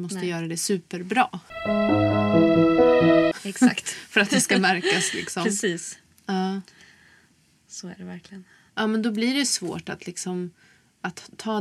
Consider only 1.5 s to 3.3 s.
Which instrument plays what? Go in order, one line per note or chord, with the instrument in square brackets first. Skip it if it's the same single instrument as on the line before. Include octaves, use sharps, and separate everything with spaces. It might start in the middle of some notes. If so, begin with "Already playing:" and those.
Already playing: [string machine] E5
[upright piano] G#3
G#2
G#3
E3
E3
[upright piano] B3 [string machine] D#5
[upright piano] E3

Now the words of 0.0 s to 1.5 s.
måste Nej. göra det superbra.